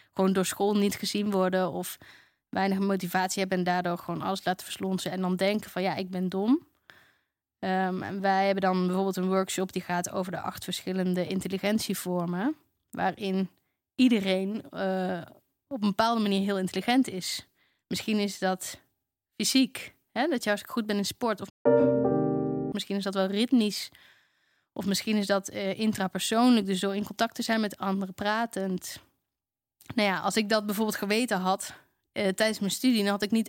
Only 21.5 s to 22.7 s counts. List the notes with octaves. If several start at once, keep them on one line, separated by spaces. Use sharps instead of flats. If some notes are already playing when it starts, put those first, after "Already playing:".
C3 A#4 D5
C3 A#4 D5
A3
G4 A#4
D#3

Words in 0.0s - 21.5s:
gewoon door school niet gezien worden of weinig motivatie hebben en daardoor gewoon alles laten verslonsen en dan denken van ja, ik ben dom. Ehm, en wij hebben dan bijvoorbeeld een workshop die gaat over de acht verschillende intelligentievormen, waarin iedereen eh, op een bepaalde manier heel intelligent is. Misschien is dat fysiek, hè, dat je hartstikke goed bent in sport, of